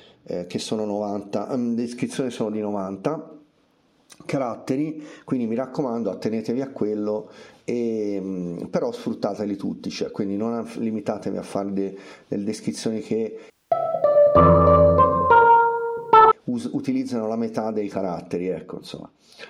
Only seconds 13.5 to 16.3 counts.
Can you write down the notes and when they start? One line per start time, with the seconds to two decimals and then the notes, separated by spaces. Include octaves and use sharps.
13.72 E5
14.04 D5
14.35 F2 E3 D5
14.67 D5
14.98 C5
15.30 A#4
16.13 A4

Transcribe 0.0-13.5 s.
eh, che sono 90, ehm, le descrizioni sono di 90 caratteri, quindi mi raccomando attenetevi a quello e, mm, però sfruttateli tutti, cioè, quindi non limitatevi a fare de, delle descrizioni che